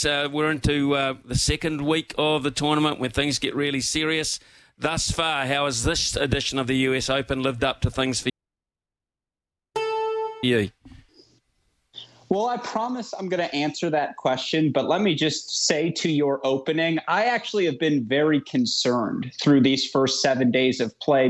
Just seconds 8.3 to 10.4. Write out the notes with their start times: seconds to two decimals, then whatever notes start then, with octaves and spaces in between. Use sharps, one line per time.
9.76 A4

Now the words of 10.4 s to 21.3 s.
you? Well, I promise I'm going to answer that question, but let me just say to your opening, I actually have been very concerned through these first seven days of play